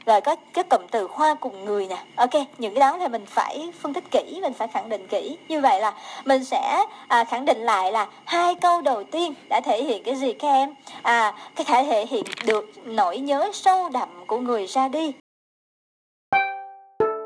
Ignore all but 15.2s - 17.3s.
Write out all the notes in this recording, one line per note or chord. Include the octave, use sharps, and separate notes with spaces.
G5
A4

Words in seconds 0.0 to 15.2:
Rồi có cái cụm từ hoa cùng người nè. Ok những cái đó là mình phải phân tích kỹ mình phải khẳng định kỹ. Như vậy là mình sẽ à, khẳng định lại là hai câu đầu tiên đã thể hiện cái gì các em? À cái thể thể hiện được nỗi nhớ sâu đậm của người ra đi.